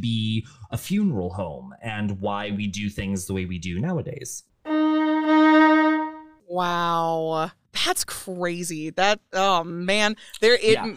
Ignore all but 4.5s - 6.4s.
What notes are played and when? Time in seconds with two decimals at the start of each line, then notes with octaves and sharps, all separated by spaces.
4.67 D#4
5.27 D#4